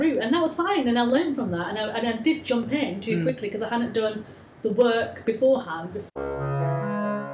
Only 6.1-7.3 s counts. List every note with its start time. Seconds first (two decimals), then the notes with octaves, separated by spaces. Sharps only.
6.16 C#2
6.38 C#3
6.59 E3
6.81 G#3
7.03 C#3